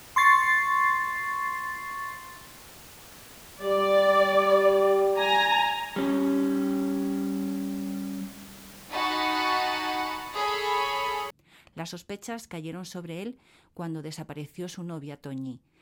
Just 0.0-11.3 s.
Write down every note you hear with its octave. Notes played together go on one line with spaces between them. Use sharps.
C6 C#6 A6 C7
G3 D5
G#5 A#5
G3 C#4
D#4 F#4 F#5 G#5 A5 B5
G#4 A4 C#5 B5